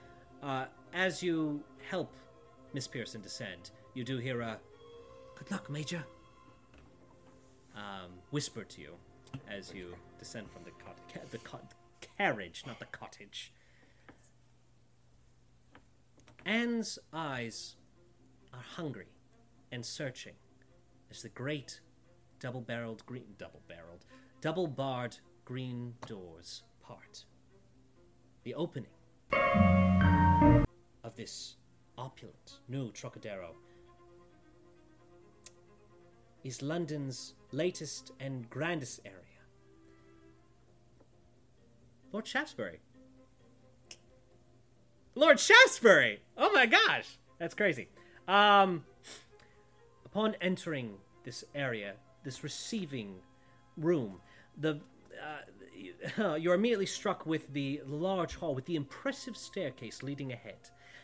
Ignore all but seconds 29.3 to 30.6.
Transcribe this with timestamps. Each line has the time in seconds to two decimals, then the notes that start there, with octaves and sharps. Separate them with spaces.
29.33 C#5 D#5 F5
29.54 F#2 F#3 G#3
30.01 F2 D3 A#5 G6
30.42 D#1 B1 D4 D#4 A#4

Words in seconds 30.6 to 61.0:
of this opulent new Trocadero is London's latest and grandest area. Lord Shaftesbury. Lord Shaftesbury! Oh my gosh! That's crazy. Um, upon entering this area, this receiving room, the uh, you're immediately struck with the large hall with the impressive staircase leading ahead.